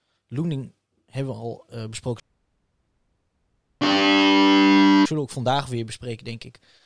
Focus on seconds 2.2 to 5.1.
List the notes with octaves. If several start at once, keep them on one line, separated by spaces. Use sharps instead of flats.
D4 G4